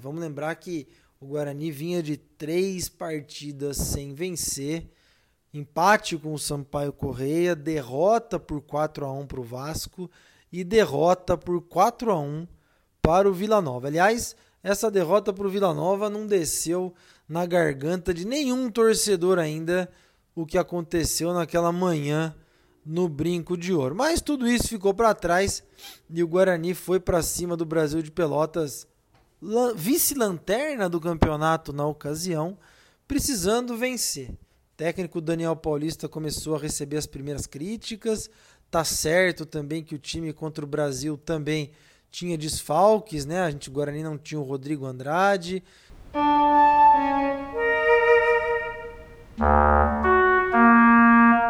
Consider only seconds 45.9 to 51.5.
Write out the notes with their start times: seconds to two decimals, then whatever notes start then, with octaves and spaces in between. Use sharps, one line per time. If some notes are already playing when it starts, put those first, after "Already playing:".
46.14 D4
46.53 A5
46.95 C#4
47.53 A#4 D#5
49.40 D2
50.03 F#4
50.53 A#3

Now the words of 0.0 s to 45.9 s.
Vamos lembrar que o Guarani vinha de três partidas sem vencer, empate com o Sampaio Correia, derrota por 4 a 1 para o Vasco e derrota por 4 a 1 para o Vila Nova. Aliás, essa derrota para o Vila Nova não desceu na garganta de nenhum torcedor ainda o que aconteceu naquela manhã no Brinco de Ouro. Mas tudo isso ficou para trás e o Guarani foi para cima do Brasil de Pelotas, vice-lanterna do campeonato na ocasião, precisando vencer. Técnico Daniel Paulista começou a receber as primeiras críticas. Tá certo também que o time contra o Brasil também tinha desfalques, né? A gente, o Guarani não tinha o Rodrigo Andrade